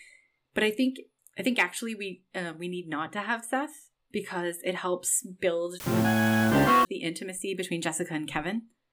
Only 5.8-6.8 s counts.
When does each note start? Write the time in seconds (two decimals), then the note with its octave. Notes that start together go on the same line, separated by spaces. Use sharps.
5.86 A2 C3 F3
6.05 F#5 G#5
6.51 C#2 D4 G4 C5
6.67 B3 E4 F#4 C5 F5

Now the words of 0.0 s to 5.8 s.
But I think, I think actually we, uh, we need not to have Seth because it helps build